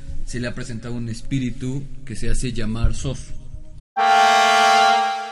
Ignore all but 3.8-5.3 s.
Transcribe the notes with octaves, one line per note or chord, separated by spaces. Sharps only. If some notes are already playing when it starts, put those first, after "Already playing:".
A3 A#3 G5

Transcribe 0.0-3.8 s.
se le ha presentado un espíritu que se hace llamar Soso.